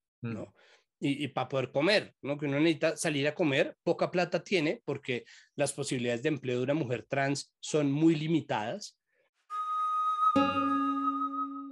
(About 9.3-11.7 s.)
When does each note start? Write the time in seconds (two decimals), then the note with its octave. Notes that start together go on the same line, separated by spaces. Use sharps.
9.51 D#6
10.36 C#4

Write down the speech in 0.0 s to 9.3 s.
¿no? Mm y, para poder comer, ¿no? Que uno necesita salir a comer, poca plata tiene porque las posibilidades de empleo de una mujer trans son muy limitadas.